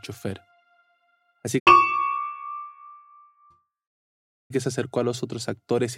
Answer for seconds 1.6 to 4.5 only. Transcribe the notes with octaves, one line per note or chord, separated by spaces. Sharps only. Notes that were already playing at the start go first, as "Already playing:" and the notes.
C#6 D6 E7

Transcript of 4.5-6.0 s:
que se acercó a los otros actores